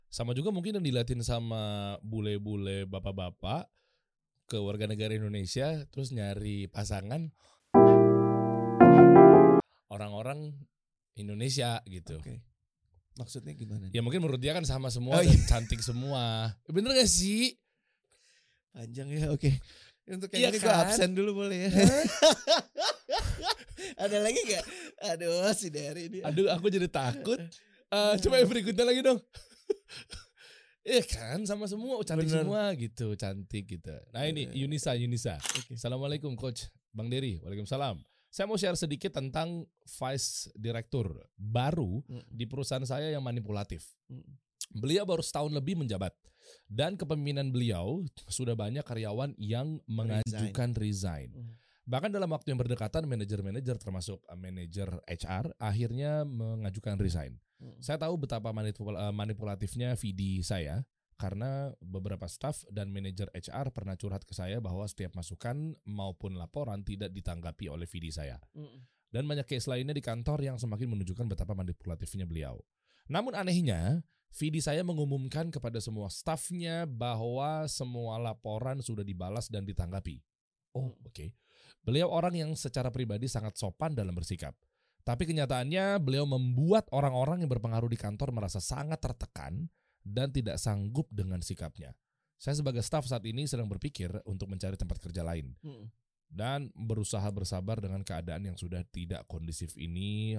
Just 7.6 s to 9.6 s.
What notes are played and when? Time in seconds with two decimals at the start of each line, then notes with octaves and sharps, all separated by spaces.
7.74 A#2 G3 A#3 E4 G4
8.80 C#3 F3 A#3 F4
8.98 F4
9.16 E4 G4
9.33 F4 G#4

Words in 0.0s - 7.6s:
Sama juga mungkin yang diliatin sama bule-bule bapak-bapak ke warga negara Indonesia terus nyari pasangan